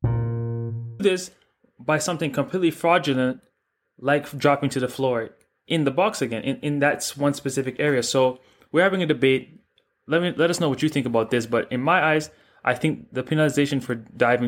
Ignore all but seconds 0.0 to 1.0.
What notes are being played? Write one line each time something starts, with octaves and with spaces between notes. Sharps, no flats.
A#2